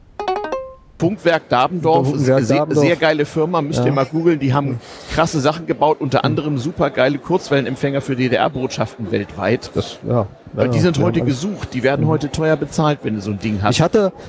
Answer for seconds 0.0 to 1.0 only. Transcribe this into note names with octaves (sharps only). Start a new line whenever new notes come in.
G#4
F#4
G#4
D#4
C5